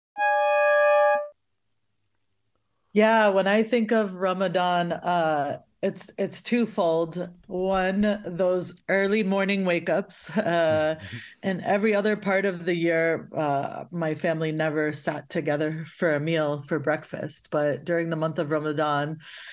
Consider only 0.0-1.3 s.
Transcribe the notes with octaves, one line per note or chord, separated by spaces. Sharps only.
D5 G#5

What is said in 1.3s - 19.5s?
Yeah, when I think of Ramadan, uh, it's it's twofold. One, those early morning wake ups, uh, and every other part of the year, uh, my family never sat together for a meal for breakfast. But during the month of Ramadan,